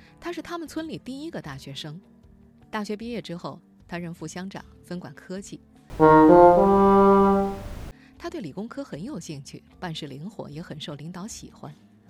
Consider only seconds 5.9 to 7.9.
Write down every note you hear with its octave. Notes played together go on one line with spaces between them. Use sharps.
D#3
F3
G3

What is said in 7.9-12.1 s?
他对理工科很有兴趣，办事灵活，也很受领导喜欢。